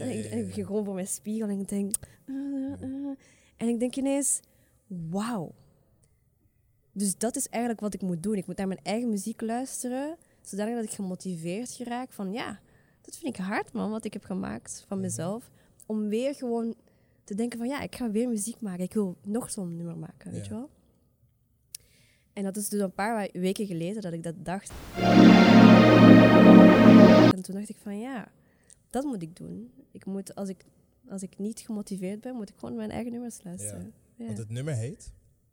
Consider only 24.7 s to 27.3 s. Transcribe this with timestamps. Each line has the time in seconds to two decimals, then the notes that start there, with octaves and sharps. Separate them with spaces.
24.92 A#2 F#3 A3 C4 D#4 F5
25.50 D#5